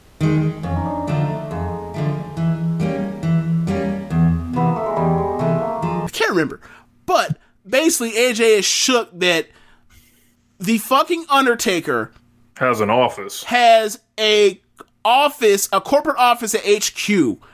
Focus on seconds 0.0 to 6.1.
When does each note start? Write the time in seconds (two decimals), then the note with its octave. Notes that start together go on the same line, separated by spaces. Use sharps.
0.21 D#3 G#3
0.63 F2 C#4
0.76 D#4
0.86 D4
1.07 D3 F3 A3 D#4
1.28 A3
1.51 F2 G#3
1.94 D3 F3 A3
2.37 E3
2.80 G3 A#3 C#4
3.23 E3
3.67 G3 A#3 C#4
4.10 E2
4.53 C3 E3 B3
4.67 A#3
4.76 A3
4.86 G#3
4.96 E2 G3
5.18 G#3
5.39 C3 E3 A3
5.61 A#3
5.82 F3 G#3